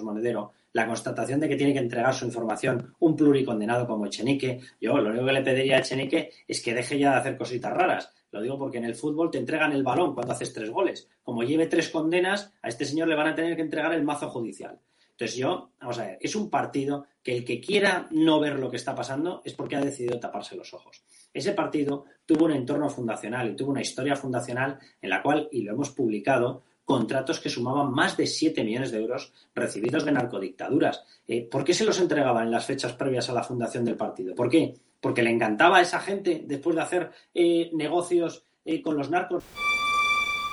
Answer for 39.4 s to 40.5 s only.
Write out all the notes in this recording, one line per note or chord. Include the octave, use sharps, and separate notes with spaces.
D6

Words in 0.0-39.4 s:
Monedero, la constatación de que tiene que entregar su información un pluricondenado como Echenique, yo lo único que le pediría a Echenique es que deje ya de hacer cositas raras. Lo digo porque en el fútbol te entregan el balón cuando haces tres goles. Como lleve tres condenas, a este señor le van a tener que entregar el mazo judicial. Entonces yo, vamos a ver, es un partido que el que quiera no ver lo que está pasando es porque ha decidido taparse los ojos. Ese partido tuvo un entorno fundacional y tuvo una historia fundacional en la cual, y lo hemos publicado, contratos que sumaban más de 7 millones de euros recibidos de narcodictaduras. Eh, ¿Por qué se los entregaban en las fechas previas a la fundación del partido? ¿Por qué? Porque le encantaba a esa gente, después de hacer eh, negocios eh, con los narcos